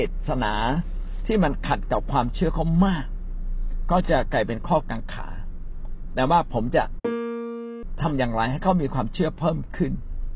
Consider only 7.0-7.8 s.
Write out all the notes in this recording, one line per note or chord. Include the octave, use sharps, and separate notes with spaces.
A#3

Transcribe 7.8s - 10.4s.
ทำอย่างไรให้เขามีความเชื่อเพิ่มขึ้น